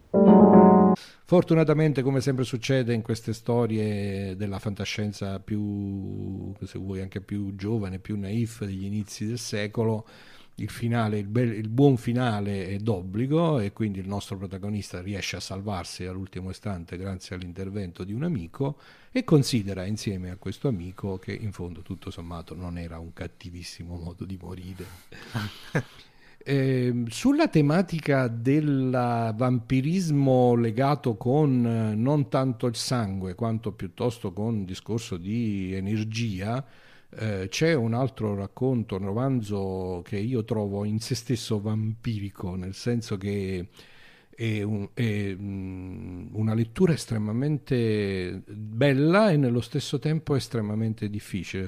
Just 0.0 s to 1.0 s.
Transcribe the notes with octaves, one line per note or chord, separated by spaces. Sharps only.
G3 A3
F#3 G#3
F#3 G#3
F#3 G#3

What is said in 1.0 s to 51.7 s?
Fortunatamente, come sempre succede in queste storie della fantascienza più, se vuoi, anche più giovane, più naif degli inizi del secolo, il, finale, il, bel, il, buon finale è d'obbligo e quindi il nostro protagonista riesce a salvarsi all'ultimo istante grazie all'intervento di un amico e considera insieme a questo amico che in fondo tutto sommato non era un cattivissimo modo di morire. Eh, sulla tematica del vampirismo legato con eh, non tanto il sangue quanto piuttosto con un discorso di energia, eh, c'è un altro racconto, un romanzo che io trovo in se stesso vampirico, nel senso che è, un, è mm, una lettura estremamente bella e nello stesso tempo estremamente difficile.